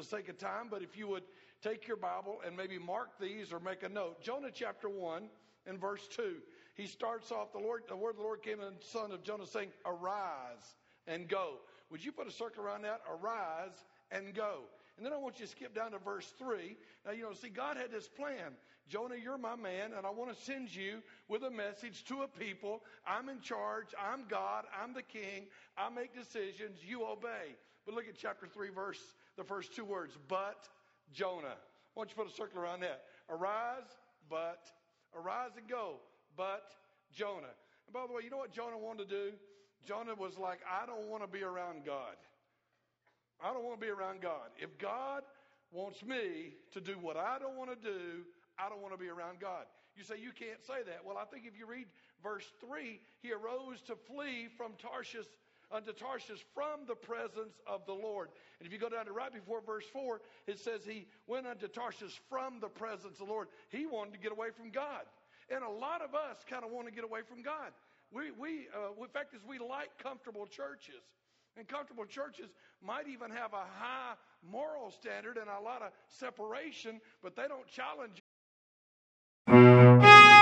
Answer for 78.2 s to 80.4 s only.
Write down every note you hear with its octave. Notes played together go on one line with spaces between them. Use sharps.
B2
G#4